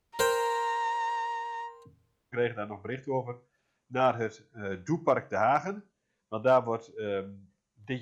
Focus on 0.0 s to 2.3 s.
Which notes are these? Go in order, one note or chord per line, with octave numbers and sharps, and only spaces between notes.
A#4 C5 G5 A#5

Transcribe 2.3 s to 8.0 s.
kregen daar nog bericht over. Naar het eh Doepark De Hagen. Want daar wordt ehm, dit